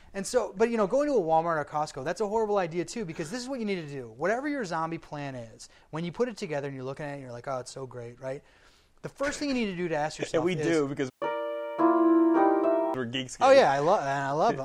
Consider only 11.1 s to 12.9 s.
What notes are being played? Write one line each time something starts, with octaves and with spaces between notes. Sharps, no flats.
A#4 D5
A#3 E4 F4
G3 D#4 G4 A#4
E5